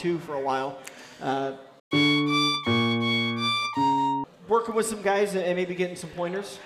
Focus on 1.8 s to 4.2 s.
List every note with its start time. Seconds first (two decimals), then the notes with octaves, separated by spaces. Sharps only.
1.93 D3 C#6
2.29 D6
2.66 A#2 C#6
3.03 C#6
3.39 D6
3.76 C#3 A#5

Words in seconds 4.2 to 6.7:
working with some guys and maybe getting some pointers.